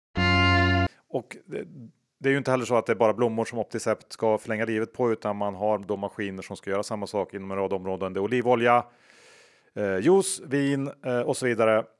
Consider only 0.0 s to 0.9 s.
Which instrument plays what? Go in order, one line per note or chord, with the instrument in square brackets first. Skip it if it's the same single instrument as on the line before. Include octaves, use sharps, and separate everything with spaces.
[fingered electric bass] F#2 [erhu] F4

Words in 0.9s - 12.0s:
och det, det är ju inte heller så att det är bara blommor som Opticept ska förlänga livet på utan man har då maskiner som ska göra samma sak inom en rad områden. Det är olivolja, eh, juice, vin eh, och så vidare.